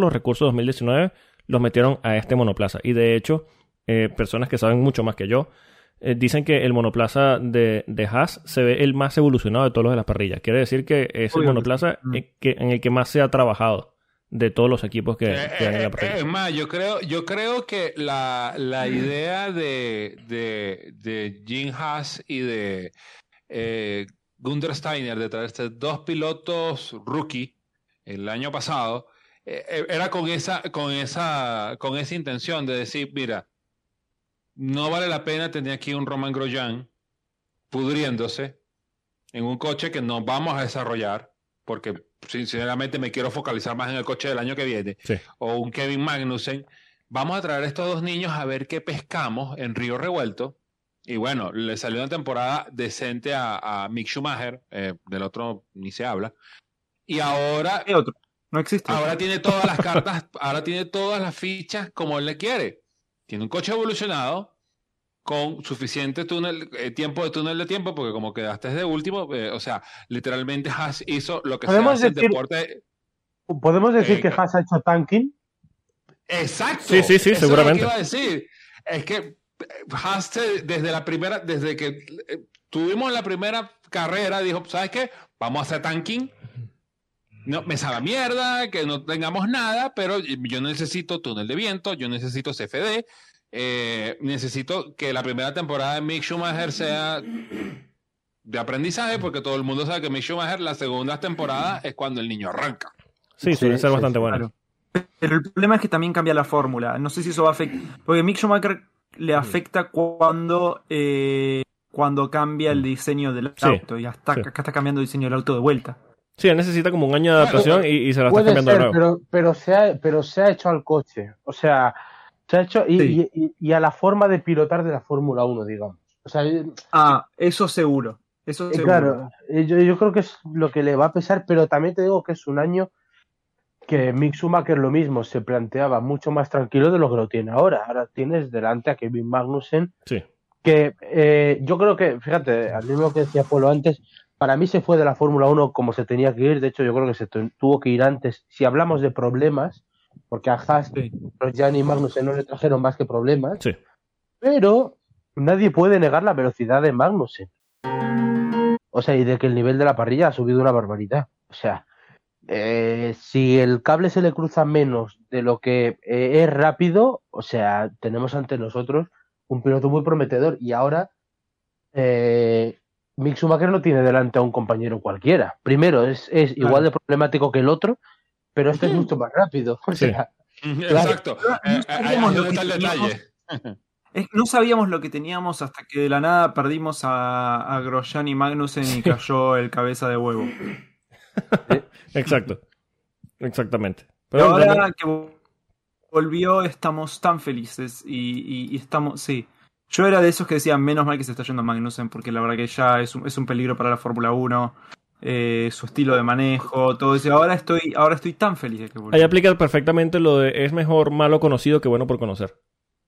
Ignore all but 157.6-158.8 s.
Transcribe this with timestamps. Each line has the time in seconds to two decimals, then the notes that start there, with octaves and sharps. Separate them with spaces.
157.84 C3 A#4
158.00 A#3
158.18 A#3
158.35 D#3
158.52 A#3 A#4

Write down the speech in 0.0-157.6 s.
los recursos 2019 los metieron a este monoplaza. Y de hecho, eh, personas que saben mucho más que yo eh, dicen que el monoplaza de, de Haas se ve el más evolucionado de todos los de las parrillas. Quiere decir que es el monoplaza Mm. eh, que, en el que más se ha trabajado de todos los equipos que, Eh, que hay en la parrilla. es más, yo creo, yo creo que la, la idea de, de, de Jim Haas y de eh, Gunther Steiner de traerse dos pilotos rookie el año pasado era con esa, con esa, con esa intención de decir, mira, no vale la pena tener aquí un Roman Grosjean pudriéndose en un coche que no vamos a desarrollar, porque sinceramente me quiero focalizar más en el coche del año que viene, Sí. o un Kevin Magnussen. Vamos a traer a estos dos niños a ver qué pescamos en Río Revuelto. Y bueno, le salió una temporada decente a, a Mick Schumacher, eh, del otro ni se habla. Y ahora ¿Qué otro? No existe. Ahora tiene todas las cartas, ahora tiene todas las fichas como él le quiere. Tiene un coche evolucionado con suficiente túnel, eh, tiempo de túnel de tiempo, porque como quedaste de último, eh, o sea, literalmente Haas hizo lo que se Podemos hace en decir- deporte. ¿Podemos decir Eh, que Haas ha hecho tanking? Exacto. Sí, sí, sí, Eso seguramente. Es lo que iba a decir. Es que Haas desde la primera, desde que tuvimos la primera carrera, dijo, ¿sabes qué? Vamos a hacer tanking. No, me sabe a mierda, que no tengamos nada, pero yo necesito túnel de viento, yo necesito CFD, eh, necesito que la primera temporada de Mick Schumacher sea de aprendizaje, porque todo el mundo sabe que Mick Schumacher la segunda temporada es cuando el niño arranca. Sí, suele Sí, ser sí, bastante sí, bueno. Claro. Pero el problema es que también cambia la fórmula. No sé si eso va a afectar. Porque Mick Schumacher le afecta cuando, eh, cuando cambia el diseño del Sí, auto. Y hasta sí. acá está cambiando el diseño del auto de vuelta. Sí, él necesita como un año de adaptación Bueno, y, y se la está cambiando de ser, nuevo. pero, pero, se ha, pero se ha hecho al coche. O sea, se ha hecho y, Sí. y- y- y a la forma de pilotar de la Fórmula 1, digamos. O sea, eh, Ah, eso seguro. Eso seguro. claro, eh, yo, yo creo que es lo que le va a pesar, pero también te digo que es un año que Mick Schumacher lo mismo se planteaba mucho más tranquilo de lo que lo tiene ahora. Ahora tienes delante a Kevin Magnussen, Sí. que eh, yo creo que, fíjate, al mismo que decía Polo antes, para mí se fue de la Fórmula 1 como se tenía que ir, de hecho yo creo que se tu- tuvo que ir antes. Si hablamos de problemas, porque a Haas, Sí. los Gianni y Magnussen no le trajeron más que problemas, Sí. pero nadie puede negar la velocidad de Magnussen.